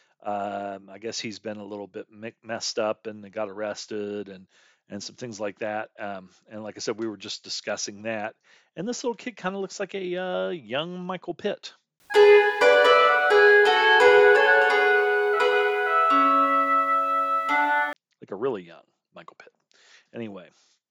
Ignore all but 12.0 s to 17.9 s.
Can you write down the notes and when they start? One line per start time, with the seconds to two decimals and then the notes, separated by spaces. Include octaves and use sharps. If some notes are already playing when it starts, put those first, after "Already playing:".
12.10 G#5
12.14 G#4 B4 A5
12.37 G#5
12.61 B4 D5 F#5
12.84 B4 D5 E5
13.08 F#5
13.30 G#4 B4 G#5
13.65 F#4 A4
13.77 G#5
14.00 G#4 B4 F#5
14.24 F#5
14.35 A4 C#5 G#5
14.46 F#5
14.61 C#5
14.70 G#4 B4
15.33 E5
15.39 G#4 B4 F#5
15.63 F#5
15.86 E5
16.10 C#4
17.49 D4 F#5
17.66 F#5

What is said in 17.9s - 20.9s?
like a really young Michael Pitt. Anyway,